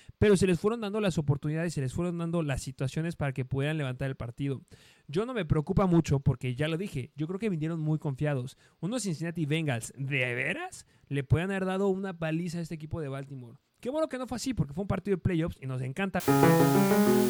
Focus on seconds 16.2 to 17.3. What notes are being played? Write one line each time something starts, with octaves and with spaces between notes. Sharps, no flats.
C#3
E3
C#3
G3
G#3
B2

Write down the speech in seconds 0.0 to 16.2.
Pero se les fueron dando las oportunidades, se les fueron dando las situaciones para que pudieran levantar el partido. Yo no me preocupa mucho porque ya lo dije, yo creo que vinieron muy confiados. Unos Cincinnati Bengals, ¿de veras? Le pueden haber dado una paliza a este equipo de Baltimore. Qué bueno que no fue así, porque fue un partido de playoffs y nos encanta